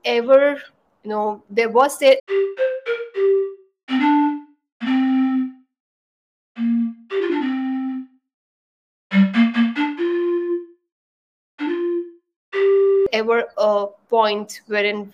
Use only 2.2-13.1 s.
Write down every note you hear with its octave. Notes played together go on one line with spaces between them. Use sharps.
G4
C5
A#4
G4
C4
D4
A#3
C4
A#3
G4
F4
D4
C4
G3
A#3
A#3
D4
F4
D4
F4
G4